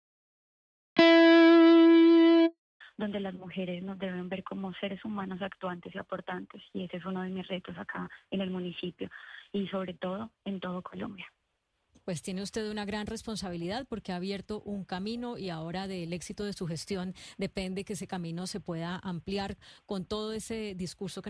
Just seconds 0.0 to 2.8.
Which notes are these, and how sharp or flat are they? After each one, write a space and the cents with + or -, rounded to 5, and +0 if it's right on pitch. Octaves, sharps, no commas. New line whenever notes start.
E4 +15